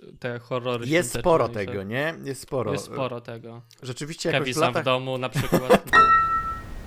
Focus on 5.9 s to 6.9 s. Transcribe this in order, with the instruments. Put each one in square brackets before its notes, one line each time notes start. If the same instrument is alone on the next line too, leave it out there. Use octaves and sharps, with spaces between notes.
[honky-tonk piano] E6 A#6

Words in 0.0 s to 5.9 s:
te horrory Jest sporo tego, nie? Jest sporo. Jest sporo tego. Rzeczywiście jakoś Kevin w latach... w domu na przykład.